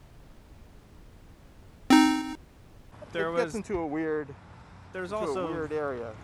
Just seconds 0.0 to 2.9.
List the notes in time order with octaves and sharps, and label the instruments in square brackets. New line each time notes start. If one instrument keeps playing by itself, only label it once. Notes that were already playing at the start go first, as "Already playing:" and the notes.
[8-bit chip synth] C4 D#4